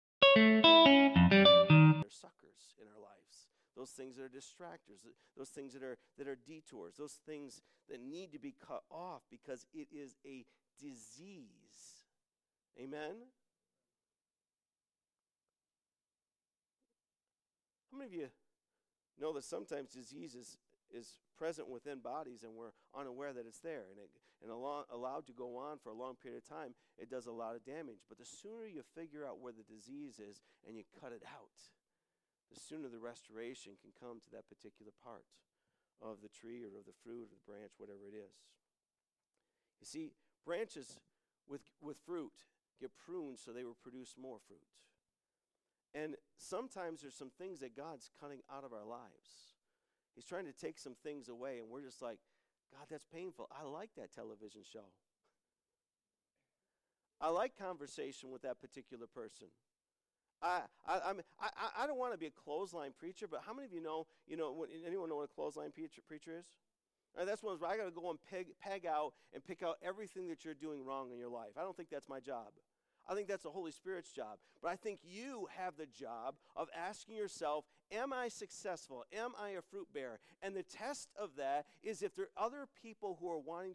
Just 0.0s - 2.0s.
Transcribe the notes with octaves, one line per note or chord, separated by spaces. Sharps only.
C#5
A3
E4
C#4
F2
G3
D5
D#3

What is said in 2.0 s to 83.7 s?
are suckers in our lives, those things that are distractors, those things that are, that are detours, those things that need to be cut off because it is a disease. Amen? How many of you know that sometimes disease is, is present within bodies and we're unaware that it's there and, it, and allowed to go on for a long period of time, it does a lot of damage. But the sooner you figure out where the disease is and you cut it out, the sooner the restoration can come to that particular part of the tree or of the fruit or the branch, whatever it is. You see, branches with, with fruit get pruned so they will produce more fruit. And sometimes there's some things that God's cutting out of our lives. He's trying to take some things away, and we're just like, God, that's painful. I like that television show. I like conversation with that particular person. I, I, I, I don't want to be a clothesline preacher, but how many of you know, you know, anyone know what a clothesline preacher, preacher is? Right, that's one where I got to go and peg, peg out and pick out everything that you're doing wrong in your life. I don't think that's my job. I think that's the Holy Spirit's job. But I think you have the job of asking yourself, Am I successful? Am I a fruit bearer? And the test of that is if there are other people who are wanting